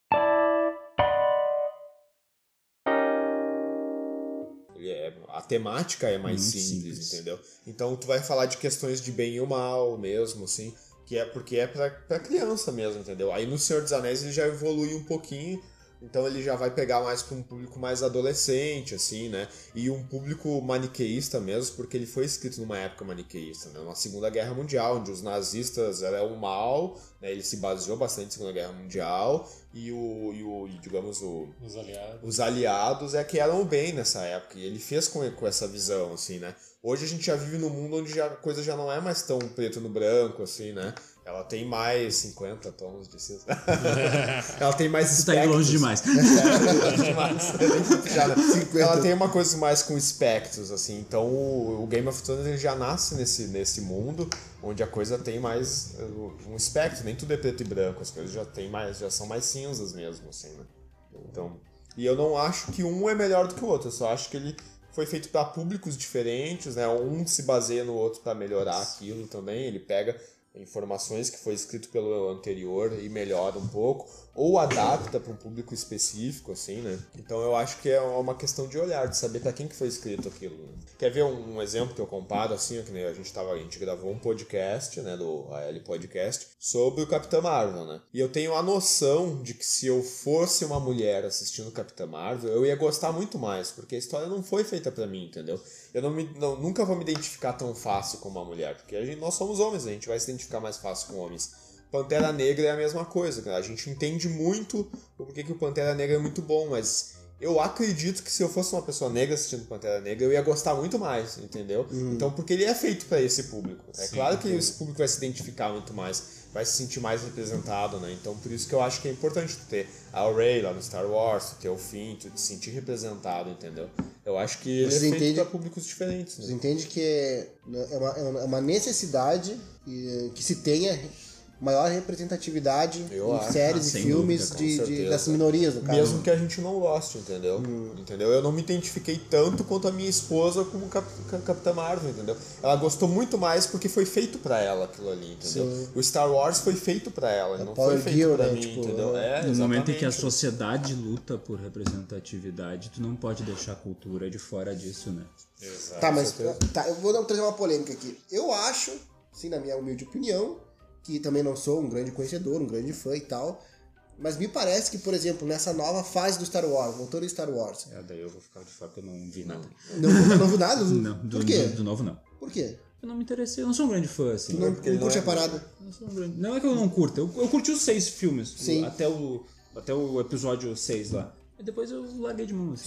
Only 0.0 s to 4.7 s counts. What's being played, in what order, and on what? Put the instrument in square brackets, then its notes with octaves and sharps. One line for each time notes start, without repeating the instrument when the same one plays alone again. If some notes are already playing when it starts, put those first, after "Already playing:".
[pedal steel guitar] E4 D5 A5
D5 D#5 F#5 B5 C6
[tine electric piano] C#4 D#4 F4 G4 A#4 D#5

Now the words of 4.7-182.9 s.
Ele é, a temática é mais simples, simples. entendeu? Então tu vai falar de questões de bem e o mal mesmo, assim, que é porque é pra, pra criança mesmo, entendeu? Aí no Senhor dos Anéis ele já evolui um pouquinho, então ele já vai pegar mais pra um público mais adolescente, assim, né? E um público maniqueísta mesmo, porque ele foi escrito numa época maniqueísta, né? Uma Segunda Guerra Mundial, onde os nazistas eram o mal, né? Ele se baseou bastante na Segunda Guerra Mundial, e o, e o e, digamos, o, Os aliados. os aliados é que eram o bem nessa época. E ele fez com, com essa visão, assim, né? Hoje a gente já vive num mundo onde já, a coisa já não é mais tão preto no branco, assim, né? Ela tem mais 50 tons de cinza. Ela tem mais Isso tá indo longe demais. né? Ela tem uma coisa mais com espectros, assim. Então o, o Game of Thrones ele já nasce nesse, nesse mundo onde a coisa tem mais uh, um espectro. Nem tudo é preto e branco. As coisas já tem mais, já são mais cinzas mesmo, assim, né? Então, e eu não acho que um é melhor do que o outro. Eu só acho que ele foi feito para públicos diferentes, né? Um se baseia no outro para melhorar aquilo também. Ele pega informações que foi escrito pelo anterior e melhora um pouco, ou adapta para um público específico, assim, né? Então eu acho que é uma questão de olhar, de saber para quem que foi escrito aquilo. né? Quer ver um, exemplo que eu comparo, assim, que a gente tava, a gente gravou um podcast, né, do AL Podcast, sobre o Capitão Marvel, né? E eu tenho a noção de que se eu fosse uma mulher assistindo Capitã Marvel, eu ia gostar muito mais, porque a história não foi feita para mim, entendeu? Eu não me, não- nunca vou me identificar tão fácil com uma mulher, porque a gente, nós somos homens, a gente vai se identificar mais fácil com homens. Pantera Negra é a mesma coisa, cara. a gente entende muito o porquê que o Pantera Negra é muito bom, mas eu acredito que se eu fosse uma pessoa negra assistindo Pantera Negra, eu ia gostar muito mais, entendeu? Então, porque ele é feito para esse público. É claro que esse público vai se identificar muito mais, vai se sentir mais representado, né? Então, por isso que eu acho que é importante tu ter a Rey lá no Star Wars, tu ter o Finn, tu te sentir representado, entendeu? Eu acho que ele é Você feito entende- para públicos diferentes, Você né? entende que é é uma, é uma- é uma necessidade que se tenha maior representatividade Eu em acho. séries Ah, e filmes dúvida, com de, de- das minorias, no caso. Mesmo que a gente não goste, entendeu? Entendeu? Eu não me identifiquei tanto quanto a minha esposa como Cap Cap- Capitã Marvel, entendeu? Ela gostou muito mais porque foi feito pra ela aquilo ali, entendeu? Sim. O Star Wars foi feito pra ela, não Power foi feito pra né? mim, Tipo, entendeu? É, No momento em que a exatamente. sociedade luta por representatividade, tu não pode deixar a cultura de fora disso, né? Exato, Tá, com mas tá, eu vou trazer uma polêmica aqui. Eu acho, sim, na minha humilde opinião, que também não sou um grande conhecedor, um grande fã e tal, mas me parece que, por exemplo, nessa nova fase do Star Wars, voltando em Star Wars, É, daí eu vou ficar de fora porque eu não vi nada. não, eu não vi nada? Não, do, Por quê? do, do novo não. Por quê? Eu não me interessei, eu não sou um grande fã, assim. Tu não, porque ele não curte não a é- parada? Eu sou um grande- Não é que eu não curto, eu, eu curti os seis filmes. Sim. Até o, até o episódio 6 lá. E depois eu larguei de mão, assim.